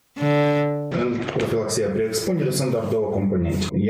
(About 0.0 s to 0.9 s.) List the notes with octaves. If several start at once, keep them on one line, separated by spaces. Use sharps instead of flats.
D3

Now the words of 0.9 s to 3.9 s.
În profilaxia preexpunere sunt doar două componente.